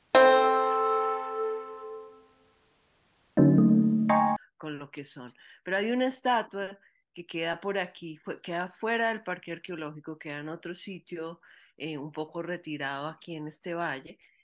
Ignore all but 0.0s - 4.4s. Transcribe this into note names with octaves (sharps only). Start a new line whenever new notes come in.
C4 A4
D3 F#3 A#3 C#4 D#4
A3
D#5 G5 G#5 A#5 C6 C#6